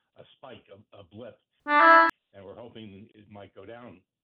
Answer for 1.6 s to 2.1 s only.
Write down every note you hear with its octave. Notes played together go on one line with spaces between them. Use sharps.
D4
E4